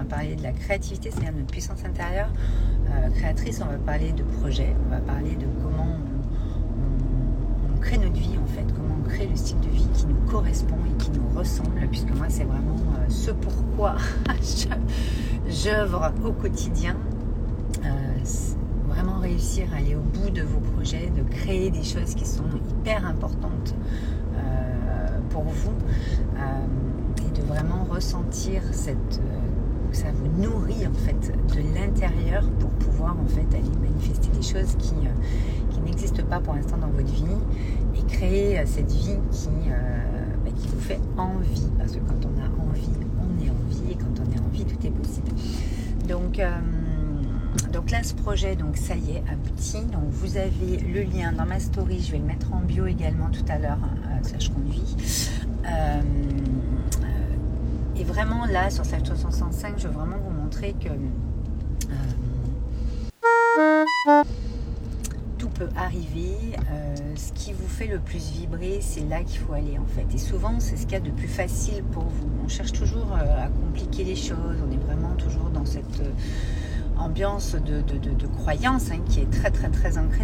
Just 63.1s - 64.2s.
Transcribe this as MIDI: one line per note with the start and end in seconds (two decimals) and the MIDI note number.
63.24 63.56 70
63.56 63.82 63
63.87 64.02 83
64.07 64.20 62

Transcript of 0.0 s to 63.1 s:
parler de la créativité, c'est-à-dire notre puissance intérieure euh, créatrice, on va parler de projet, on va parler de comment on, crée notre vie en fait, comment on crée le style de vie qui nous correspond et qui nous ressemble, puisque moi c'est vraiment euh, ce pourquoi j'œuvre au quotidien. vraiment réussir à aller au bout de vos projets, de créer des choses qui sont hyper importantes pour vous euh, et de vraiment ressentir cette euh, ça vous nourrit en fait de l'intérieur pour pouvoir en fait aller manifester des choses qui, euh, qui n'existent pas pour l'instant dans votre vie et créer cette vie qui, bah, qui vous fait envie. Parce que quand on a envie on est en vie et quand on est en vie tout est possible. Donc donc là, ce projet, donc ça y est, abouti. Donc vous avez le lien dans ma story. Je vais le mettre en bio également tout à l'heure. ça, je conduis. Et vraiment là, sur cette 365, je veux vraiment vous montrer que euh,